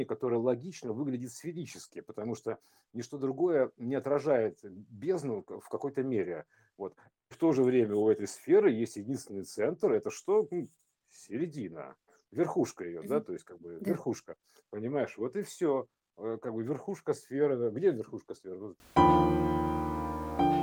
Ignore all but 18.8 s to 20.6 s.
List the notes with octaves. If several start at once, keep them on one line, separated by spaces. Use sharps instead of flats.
D#2 D3 F3 G5 B5
D3 F3 G5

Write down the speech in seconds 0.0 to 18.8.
которое логично выглядит сферически, потому что ничто другое не отражает бездну в какой-то мере. Вот. В то же время у этой сферы есть единственный центр, это что? Середина, верхушка ее, да, то есть как бы верхушка, понимаешь, вот и все э, как бы верхушка сферы, где верхушка сферы?